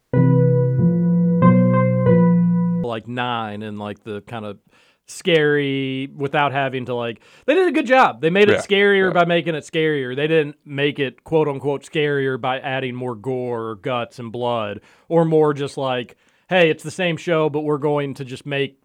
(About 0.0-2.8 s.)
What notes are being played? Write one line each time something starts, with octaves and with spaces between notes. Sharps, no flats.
C3 E3 B4
A2 F3
B2 F#3 C5
C5
A#2 F3 B4